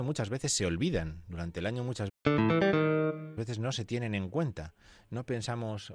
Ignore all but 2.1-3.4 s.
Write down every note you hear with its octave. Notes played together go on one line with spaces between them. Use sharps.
D3
A2
E3
G3
D#3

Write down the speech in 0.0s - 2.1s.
muchas veces se olvidan, durante el año muchas